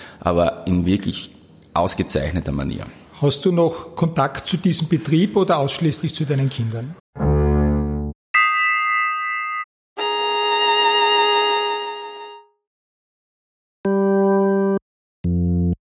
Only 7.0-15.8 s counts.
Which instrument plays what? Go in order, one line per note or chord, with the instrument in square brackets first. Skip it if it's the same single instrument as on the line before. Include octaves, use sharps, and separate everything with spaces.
[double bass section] D2
[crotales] D#6 G6 B6 C7 E7
[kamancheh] G#4 A#5
[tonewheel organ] G3
F2